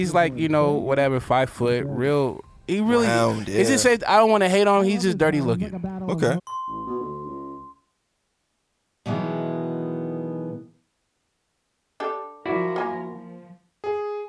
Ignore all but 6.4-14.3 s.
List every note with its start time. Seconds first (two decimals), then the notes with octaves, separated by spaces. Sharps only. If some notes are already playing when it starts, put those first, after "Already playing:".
6.47 C6
6.68 A1
6.87 B2
7.00 D2
7.26 C#2
9.06 B2 D#3 E3 F#3 G#3 B3
12.00 D4 G4 A4
12.46 F3 E4 F#4 A#4 D5
12.76 A#3 G#5
13.13 F3
13.84 G#4